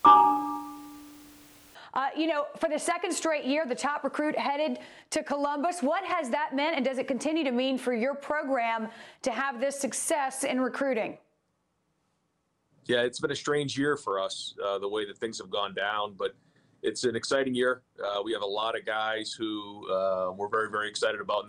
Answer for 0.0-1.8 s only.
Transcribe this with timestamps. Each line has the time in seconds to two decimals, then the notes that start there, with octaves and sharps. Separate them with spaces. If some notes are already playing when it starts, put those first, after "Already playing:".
0.05 D4 A#5 D6